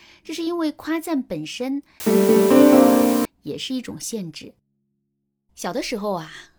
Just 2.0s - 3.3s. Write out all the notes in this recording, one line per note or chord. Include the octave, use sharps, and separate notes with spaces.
G3 A3
G3 A3
C4 D4
A#3 C4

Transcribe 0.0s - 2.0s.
这是因为夸赞本身